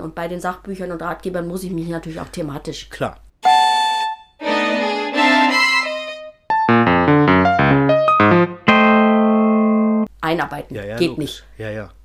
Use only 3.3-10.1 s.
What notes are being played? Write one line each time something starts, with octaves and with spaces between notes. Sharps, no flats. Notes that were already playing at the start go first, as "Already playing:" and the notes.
F#5 A5
A3 B3 D4 D#4 D5 D#5
D4 G#4
C4 D4 D#4 E5 F5 A5
B5 C6 E6 B6 C7
D#5
A5
A#2
F2
D3
F#2
F5
C#2
C#3
D#5
D#6
G#2
F3
A3 C5 D#5 G5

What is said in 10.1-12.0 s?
einarbeiten. Ja, ja, Geht logisch. nicht. Ja, ja.